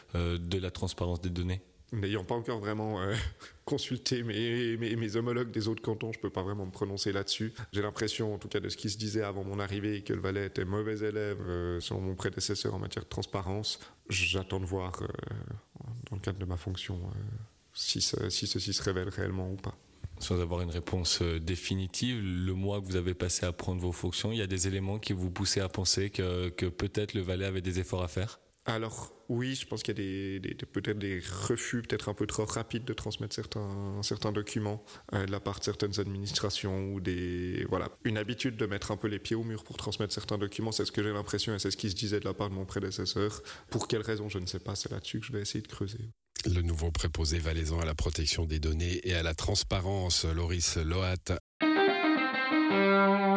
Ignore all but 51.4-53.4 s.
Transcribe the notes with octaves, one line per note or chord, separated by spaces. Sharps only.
D#4
G4
F4
D#4
C4
C4
D#4
G3